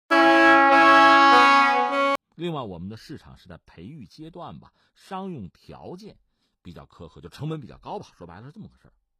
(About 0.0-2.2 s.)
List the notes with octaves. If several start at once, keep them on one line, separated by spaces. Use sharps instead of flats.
C#4 E4
C#4 E4
B3
C#4